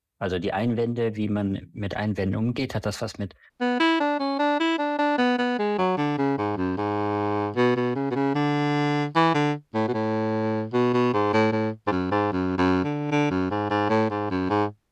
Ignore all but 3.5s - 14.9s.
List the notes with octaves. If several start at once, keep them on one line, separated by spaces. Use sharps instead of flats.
B3
E4
D4
C#4
D4
E4
D4
D4
B3
B3
G#3
F#3
D3
C#3
G#2
F#2
G#2
B2
B2
C#3
B2
C#3
D3
E3
D3
A2
B2
A2
B2
B2
G#2
A2
A2
G#2
F#2
G#2
F#2
F#2
D3
D3
F#2
G#2
G#2
A2
G#2
F#2
G#2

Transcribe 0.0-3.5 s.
Also die Einwände, wie man mit Einwänden umgeht, hat das was mit